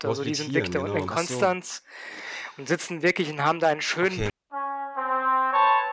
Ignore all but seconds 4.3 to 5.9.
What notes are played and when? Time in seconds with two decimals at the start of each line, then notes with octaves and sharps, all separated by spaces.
4.51 C#4
4.97 C4
5.53 B4 C#5 A5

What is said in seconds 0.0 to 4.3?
Also die sind wirklich da unten in genau. Konstanz so. und sitzen wirklich und haben da einen schönen okay.